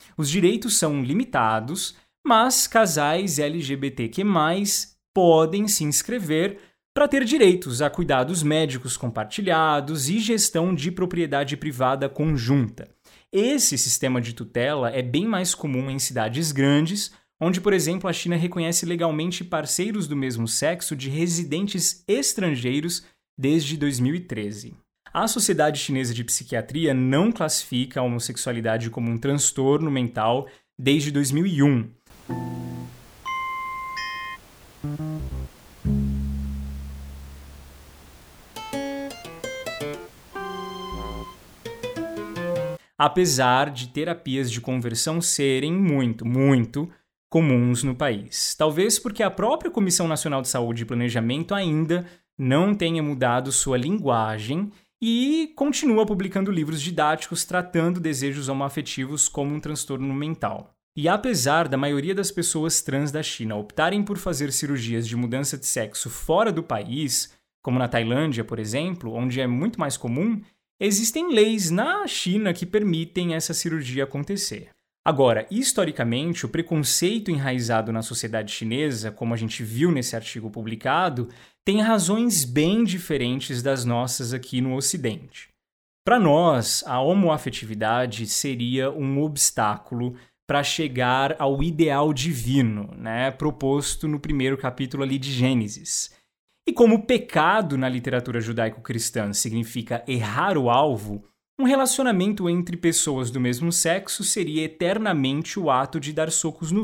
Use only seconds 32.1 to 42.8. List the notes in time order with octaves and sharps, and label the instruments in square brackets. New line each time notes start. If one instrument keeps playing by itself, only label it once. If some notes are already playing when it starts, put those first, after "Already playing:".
[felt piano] F2 B2 E4 A5 A6
[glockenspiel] C6 C7
A6 A#6 C7 D#7 G7
[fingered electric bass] D3
D#3
C2
C2
C#2 C#3 F3 G#3
[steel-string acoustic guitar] A4
C#4
F5
E3
C5
E5
D3
F3
[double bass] F#3 [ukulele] G4 [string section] C6
[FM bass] A1
[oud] A#4
B4
E4
G#3
F3
D#3